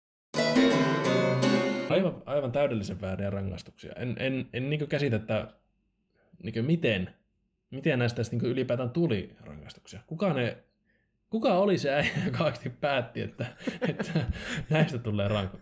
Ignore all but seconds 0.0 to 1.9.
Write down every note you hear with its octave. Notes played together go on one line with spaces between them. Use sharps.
D#2 B4 E5
A3 C4 E4 F4 A#4 C#5
D3 E3 G3 A4
D#2 C3 F#3 C5 D#5
G#3 B3 C4 D4 F#4 C#5
F4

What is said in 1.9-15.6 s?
Aivan, aivan täydellisen vääriä rangaistuksia. En, en, en niin käsitä, että niin miten, miten näistä niin ylipäätään tuli rangaistuksia. Kuka, ne, kuka oli se äijä, joka päätti, että, että näistä tulee rankut?